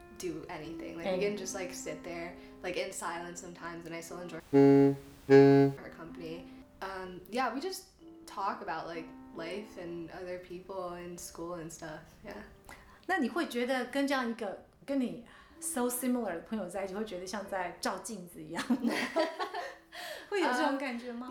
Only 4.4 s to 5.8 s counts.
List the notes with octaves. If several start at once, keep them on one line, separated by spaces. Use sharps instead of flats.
C#3
C#3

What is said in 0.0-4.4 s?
do anything. Like we can just like sit there like in silence sometimes, and I still enjoy